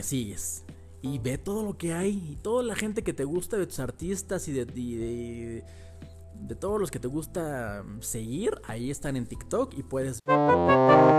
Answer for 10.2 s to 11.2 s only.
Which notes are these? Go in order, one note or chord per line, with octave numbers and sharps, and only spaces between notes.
D3 C5
F2 B4
C3 C#5
D#3 D5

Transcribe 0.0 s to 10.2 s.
sigues. Y ve todo lo que hay. Y toda la gente que te gusta de tus artistas y de, y de de todos los que te gusta seguir, ahí están en TikTok y puedes